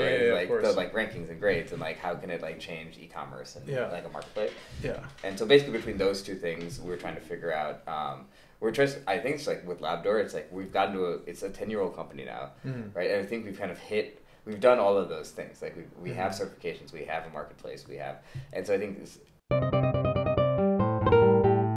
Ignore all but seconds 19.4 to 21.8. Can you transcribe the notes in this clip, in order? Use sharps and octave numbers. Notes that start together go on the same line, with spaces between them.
C3 D5
D#5
C3 D5
D#5
C3 D5
D#5
C3 D5
D#5
C3 D5
G3
A2 C5
A2
C5
A#4
G3
A2 G4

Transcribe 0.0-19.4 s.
Yeah, right? yeah, like the like rankings and grades and like how can it like change e-commerce and Yeah. like a marketplace. yeah. And so basically between those two things, we're trying to figure out. Um, we're just. I think it's like with Labdoor, it's like we've gotten to a. It's a ten year old company now, Mhm. right? And I think we've kind of hit. We've done all of those things. Like we we have Mhm. certifications, we have a marketplace, we have, and so I think this,